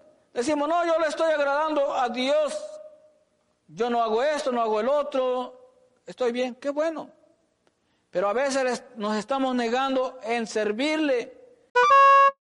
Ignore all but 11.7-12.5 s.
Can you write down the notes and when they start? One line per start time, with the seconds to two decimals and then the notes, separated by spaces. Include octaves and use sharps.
11.76 B4
11.83 D6
11.90 C#5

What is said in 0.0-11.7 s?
Decimos, no, yo le estoy agradando a Dios. Yo no hago esto, no hago el otro. Estoy bien, qué bueno. Pero a veces nos estamos negando en servirle